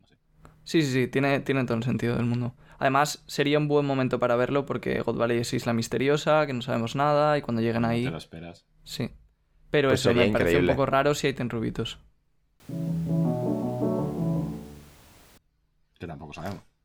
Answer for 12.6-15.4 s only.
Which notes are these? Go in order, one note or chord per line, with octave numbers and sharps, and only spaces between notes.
C#3 E3
E2
C#3 E3
B2
F#3 A3 D4
B2
F#3 A3 D4
D2
C#3 E3
D2